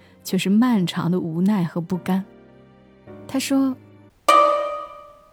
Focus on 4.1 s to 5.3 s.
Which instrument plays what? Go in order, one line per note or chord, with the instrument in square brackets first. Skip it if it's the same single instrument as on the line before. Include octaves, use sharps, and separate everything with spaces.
[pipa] D5 D#5